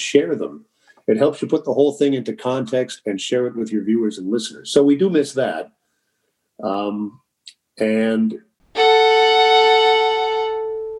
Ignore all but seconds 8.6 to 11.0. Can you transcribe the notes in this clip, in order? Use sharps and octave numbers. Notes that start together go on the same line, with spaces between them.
A4 F#5